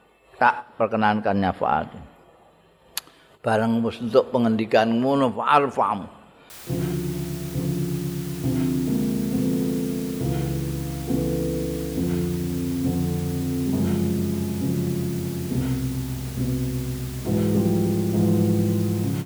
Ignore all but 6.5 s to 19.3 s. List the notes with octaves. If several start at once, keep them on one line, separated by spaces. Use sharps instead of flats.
D2 C#3 F3
D2 C#3 F3
D2 C3 F3
G#3 A#3
D2 C3 F3 A3 B3
C#2 C#3 E3
C#2 C#3 E3 A3 B3
F2 D3 F3
F2 D3 F3
G3
F#2 C#3 F3 F#3 G#3
F#2 C#3 F3
C2 B2
C2 B2
G#2 E3 F#3 G#3
F3 G3
F#3
G#2 E3 F3
C#3 F3